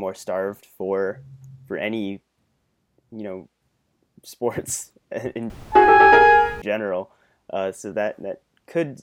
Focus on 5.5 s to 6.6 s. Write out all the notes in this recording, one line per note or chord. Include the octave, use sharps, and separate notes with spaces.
F#4 G#4 G#5
G4 A4
G4 A4
G#4 A#4